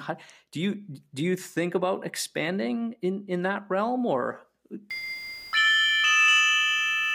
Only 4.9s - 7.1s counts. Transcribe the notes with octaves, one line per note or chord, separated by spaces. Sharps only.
C7
E6 A6 D7 F#7 G7
D#6 E7 F#7
F#7